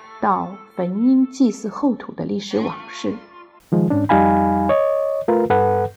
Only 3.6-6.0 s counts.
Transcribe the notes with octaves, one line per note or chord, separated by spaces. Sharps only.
D#3 F3 G#3
G#2 C#4 D4
F2 G3 D#4 F5 G#5 B5
C#5 D#5
A3 F4 A#4 B4
G2 A4 B4 F#5